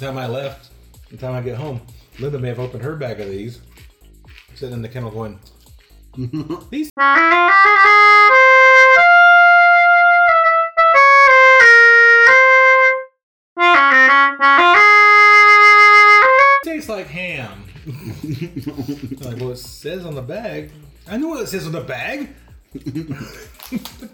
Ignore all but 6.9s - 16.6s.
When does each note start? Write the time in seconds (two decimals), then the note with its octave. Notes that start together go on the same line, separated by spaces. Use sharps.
6.99 C#4
7.16 E4
7.31 F4
7.48 G4
7.65 G#4
7.75 G4
7.84 G#4
8.30 C5
8.97 F5
10.29 E5
10.45 E5
10.78 E5
10.94 C#5
11.27 C5
11.61 A#4
12.27 C5
13.59 F4
13.75 C#4
13.91 C4
14.08 C#4
14.41 C#4
14.58 F4
14.75 G#4
16.22 C5
16.38 C#5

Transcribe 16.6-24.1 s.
taste like ham. Like, well, it says on the bag. I know what it says on the bag. but